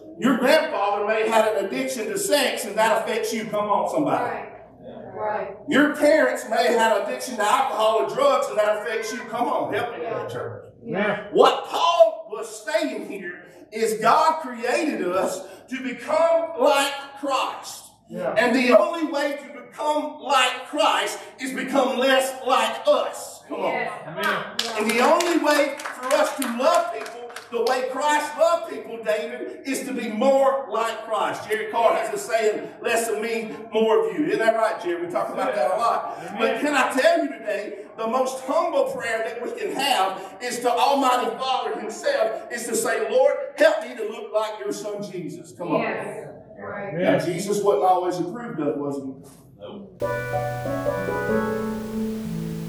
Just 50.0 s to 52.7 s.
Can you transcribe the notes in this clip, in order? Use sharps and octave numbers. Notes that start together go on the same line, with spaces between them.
B2 B4 D5
B2 D5 F#5
C#4 C#5 E5
B4 D5
F#3
G#4 B4
A3 A4 C#5
A3
A3
E3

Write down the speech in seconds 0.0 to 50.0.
Your grandfather may have had an addiction to sex, and that affects you. Come on, somebody. Right. Right. Your parents may have addiction to alcohol or drugs, and that affects you. Come on, help me, Yeah. church. Yeah. What Paul was saying here is God created us to become like Christ. And the only way to become like Christ is become less like us. Come on. And the only way for us to love people the way Christ loved people, David, is to be more like Christ. Jerry Carr has a saying, less of me, more of you. Isn't that right, Jerry? We talk about that a lot. But can I tell you today, the most humble prayer that we can have is to Almighty Father Himself, is to say, Lord, help me to look like your son Jesus. Come on. Yes. Right. Now, Jesus wasn't always approved of, wasn't he?